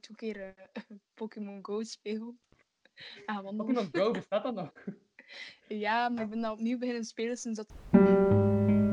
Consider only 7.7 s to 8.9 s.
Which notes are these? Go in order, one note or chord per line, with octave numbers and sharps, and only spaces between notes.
F#3 G3
G#2
G#3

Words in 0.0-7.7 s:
toe keer eh, Pokémon Go spelen. Ah. Pokémon Go, bestaat dat nog? Ja, maar ik ben dat opnieuw beginnen spelen sinds dat